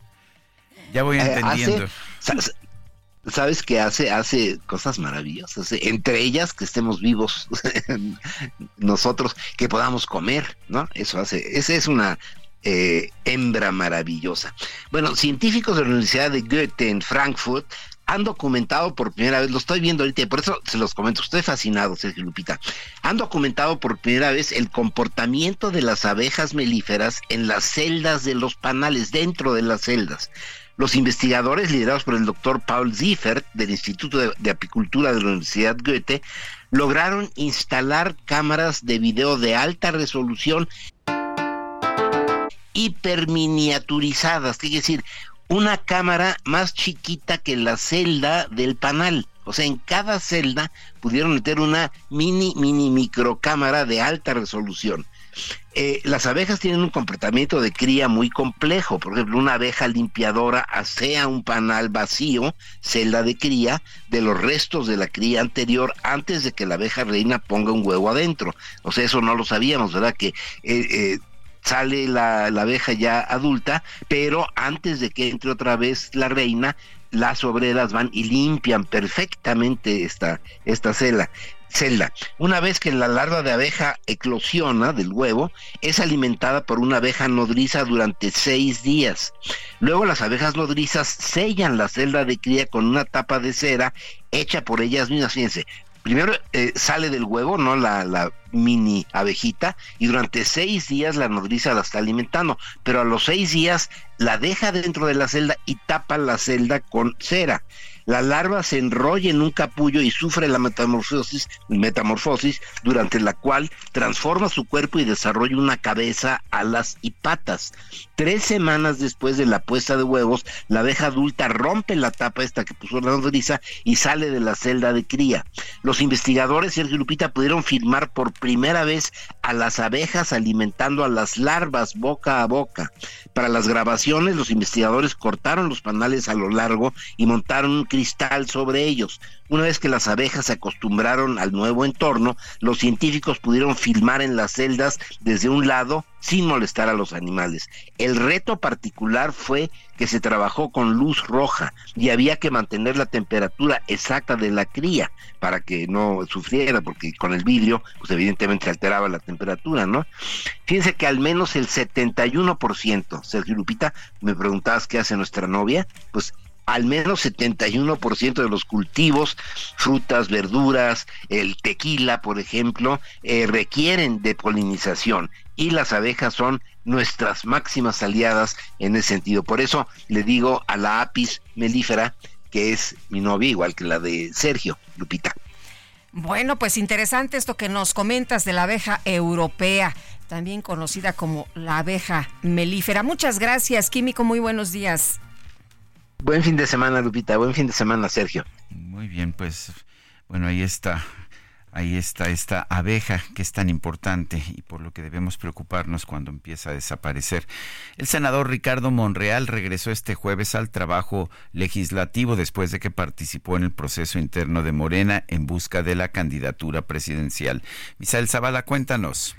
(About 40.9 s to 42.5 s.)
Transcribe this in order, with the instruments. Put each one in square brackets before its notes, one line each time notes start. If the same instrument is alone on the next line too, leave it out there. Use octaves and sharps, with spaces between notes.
[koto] D4 F4
D4 F4
C4 E4
A3 C4
B3 D4
C4 E4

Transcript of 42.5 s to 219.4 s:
hiperminiaturizadas, ¿qué quiere decir? Una cámara más chiquita que la celda del panal. O sea, en cada celda pudieron meter una mini, mini microcámara de alta resolución. Eh, las abejas tienen un comportamiento de cría muy complejo. Por ejemplo, una abeja limpiadora asea un panal vacío, celda de cría, de los restos de la cría anterior antes de que la abeja reina ponga un huevo adentro. O sea, eso no lo sabíamos, ¿verdad? Que eh, eh, sale la, abeja ya adulta, pero antes de que entre otra vez la reina, las obreras van y limpian perfectamente esta, esta celda. Celda. Una vez que la larva de abeja eclosiona del huevo, es alimentada por una abeja nodriza durante seis días. Luego las abejas nodrizas sellan la celda de cría con una tapa de cera hecha por ellas mismas. Fíjense, primero eh, sale del huevo, ¿no? La, la mini abejita, y durante seis días la nodriza la está alimentando, pero a los seis días la deja dentro de la celda y tapa la celda con cera. La larva se enrolla en un capullo y sufre la metamorfosis, metamorfosis, durante la cual transforma su cuerpo y desarrolla una cabeza, alas y patas. Tres semanas después de la puesta de huevos, la abeja adulta rompe la tapa esta que puso la nodriza y sale de la celda de cría. Los investigadores, Sergio Lupita, pudieron filmar por primera vez a las abejas alimentando a las larvas boca a boca. Para las grabaciones, los investigadores cortaron los panales a lo largo y montaron un cristal sobre ellos. Una vez que las abejas se acostumbraron al nuevo entorno, los científicos pudieron filmar en las celdas desde un lado sin molestar a los animales. El reto particular fue que se trabajó con luz roja y había que mantener la temperatura exacta de la cría para que no sufriera, porque con el vidrio, pues evidentemente alteraba la temperatura, ¿no? Fíjense que al menos el 71%, Sergio Lupita, me preguntabas qué hace nuestra novia, pues al menos 71% de los cultivos, frutas, verduras, el tequila, por ejemplo, eh, requieren de polinización y las abejas son nuestras máximas aliadas en ese sentido. Por eso le digo a la apis melífera, que es mi novia, igual que la de Sergio, Lupita. Bueno, pues interesante esto que nos comentas de la abeja europea, también conocida como la abeja melífera. Muchas gracias, Químico, muy buenos días. Buen fin de semana, Lupita. Buen fin de semana, Sergio. Muy bien, pues bueno, ahí está. ahí está esta abeja que es tan importante y por lo que debemos preocuparnos cuando empieza a desaparecer. El senador Ricardo Monreal regresó este jueves al trabajo legislativo después de que participó en el proceso interno de Morena en busca de la candidatura presidencial. Misael Zavala, cuéntanos.